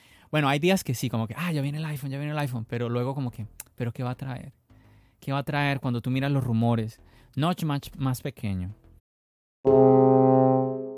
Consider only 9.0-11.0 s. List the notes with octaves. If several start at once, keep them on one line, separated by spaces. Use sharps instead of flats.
C3 G#4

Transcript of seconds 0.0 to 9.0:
bueno, hay días que sí, como que, ah, ya viene el iPhone, ya viene el iPhone, pero luego como que, pero ¿qué va a traer? ¿Qué va a traer cuando tú miras los rumores? Notch más, más pequeño,